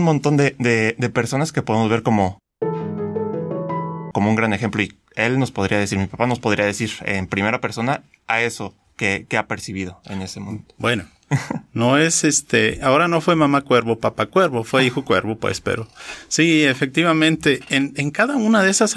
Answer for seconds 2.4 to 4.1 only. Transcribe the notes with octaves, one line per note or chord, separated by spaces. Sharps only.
E3 A4
G#2
G#2 G#4
G#2 A4
E3 B4
E3 C#5
E3 B5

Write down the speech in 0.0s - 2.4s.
montón de, de, de, personas que podemos ver como,